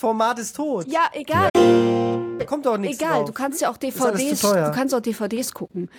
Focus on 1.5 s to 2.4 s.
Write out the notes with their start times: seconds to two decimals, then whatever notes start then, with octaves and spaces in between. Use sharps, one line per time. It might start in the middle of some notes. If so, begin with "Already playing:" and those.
1.55 A#2 G3 C4 F4 G4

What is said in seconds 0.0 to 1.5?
Format ist tot. Ja, egal.